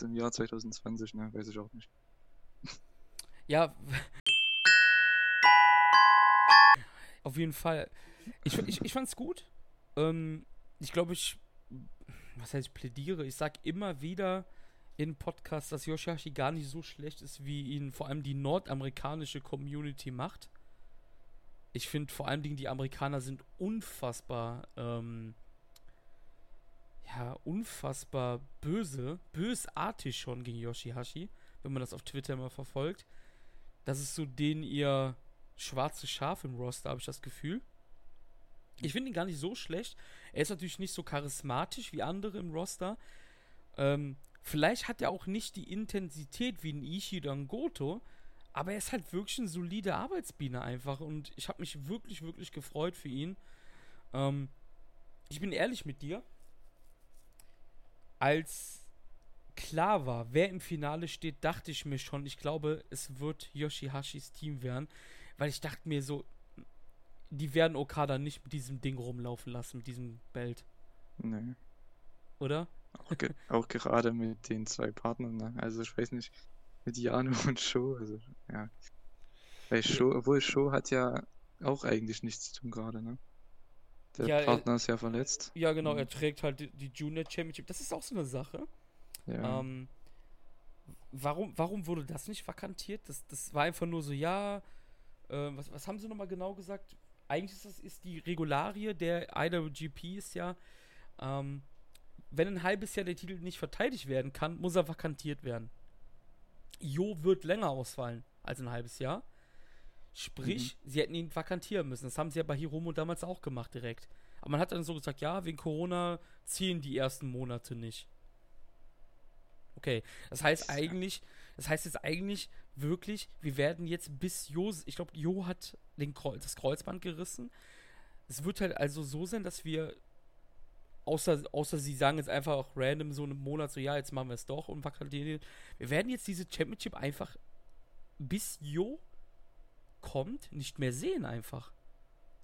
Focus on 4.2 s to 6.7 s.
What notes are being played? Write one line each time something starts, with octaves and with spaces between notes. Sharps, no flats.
E7 G7
F#6 G#6 A#6 E7
G#5 B5 B6
C6 G#6
G#5 A5 C#6 G#6 A6